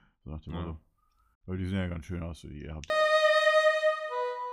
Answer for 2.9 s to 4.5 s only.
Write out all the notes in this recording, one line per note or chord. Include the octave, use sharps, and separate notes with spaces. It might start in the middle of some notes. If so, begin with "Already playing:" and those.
Already playing: D#5
B4